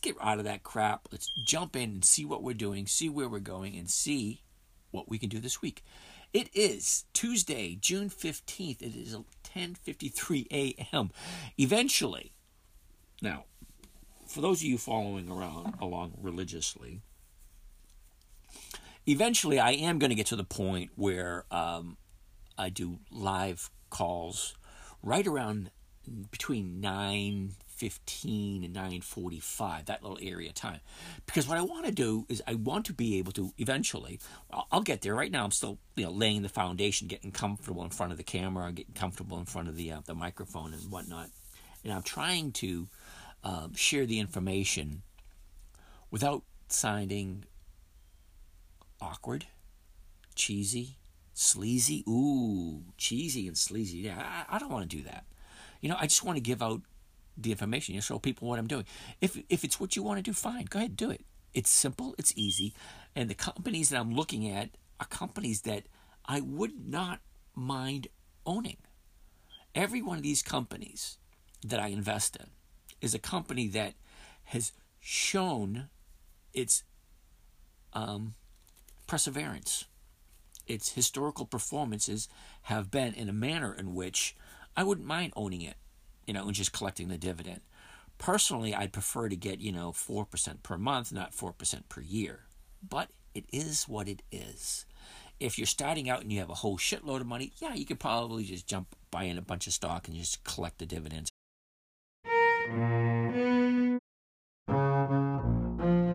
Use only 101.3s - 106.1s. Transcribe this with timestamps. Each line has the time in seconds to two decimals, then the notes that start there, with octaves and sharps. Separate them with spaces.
102.29 A#4
102.71 A#2
103.34 B3
104.67 C#3
105.08 C#3
105.42 A#1
105.77 F3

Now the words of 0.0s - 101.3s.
get out of that crap. Let's jump in and see what we're doing, see where we're going, and see what we can do this week. It is Tuesday, June 15th. It is 10:53 a.m. Eventually. Now, for those of you following around along religiously, eventually I am going to get to the point where um, I do live calls right around between 9 9:15 and 9:45, that little area time. Because what I want to do is I want to be able to eventually. I'll, I'll, get there. Right now, I'm still you know laying the foundation, getting comfortable in front of the camera, getting comfortable in front of the uh, the microphone and whatnot, and I'm trying to um, share the information without sounding awkward, cheesy, sleazy. Ooh, cheesy and sleazy. Yeah, I, I don't want to do that. You know, I just want to give out the information. You show people what I'm doing. If if it's what you want to do, fine, go ahead, do it. It's simple, it's easy, and the companies that I'm looking at are companies that I would not mind owning. Every one of these companies that I invest in is a company that has shown its um, perseverance. Its historical performances have been in a manner in which I wouldn't mind owning it you know, and just collecting the dividend. Personally, I'd prefer to get, you know, 4% per month, not 4% per year. But it is what it is. If you're starting out and you have a whole shitload of money, yeah, you could probably just jump, buy in a bunch of stock and just collect the dividends